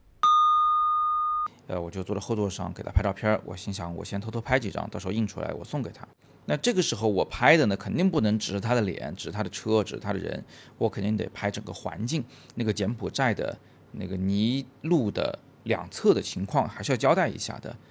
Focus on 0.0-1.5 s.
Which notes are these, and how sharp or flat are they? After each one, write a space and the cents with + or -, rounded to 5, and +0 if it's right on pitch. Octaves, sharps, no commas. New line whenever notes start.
D#6 -25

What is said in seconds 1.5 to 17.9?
呃，我就坐在后座上给他拍照片。我心想，我先偷偷拍几张，到时候印出来我送给他。那这个时候我拍的呢，肯定不能只是他的脸，指他的车，指他的人，我肯定得拍整个环境，那个柬埔寨的那个泥路的两侧的情况，还是要交代一下的。